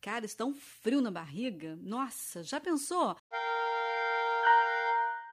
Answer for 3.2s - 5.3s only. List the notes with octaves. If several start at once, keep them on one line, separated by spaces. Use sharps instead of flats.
A#4 F5 G5
A#5 F#6 G6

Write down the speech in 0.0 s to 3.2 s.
Cara, está um frio na barriga. Nossa, já pensou?